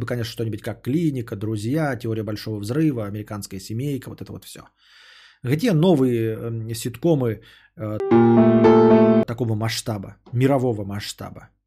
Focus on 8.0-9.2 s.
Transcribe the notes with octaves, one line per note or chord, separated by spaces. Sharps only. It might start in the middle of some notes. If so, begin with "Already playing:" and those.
Already playing: G4
A#2
A3
A#2 A4
A3